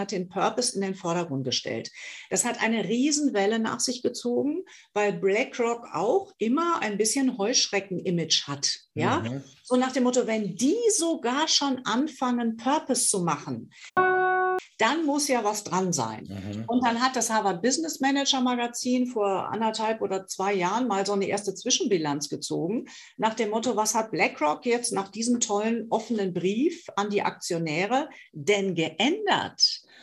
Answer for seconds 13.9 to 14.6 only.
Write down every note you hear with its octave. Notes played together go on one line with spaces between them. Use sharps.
F#4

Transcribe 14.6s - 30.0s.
dann muss ja was dran sein. Mhm. Und dann hat das Harvard Business Manager Magazin vor anderthalb oder zwei Jahren mal so eine erste Zwischenbilanz gezogen, nach dem Motto, was hat BlackRock jetzt nach diesem tollen offenen Brief an die Aktionäre denn geändert?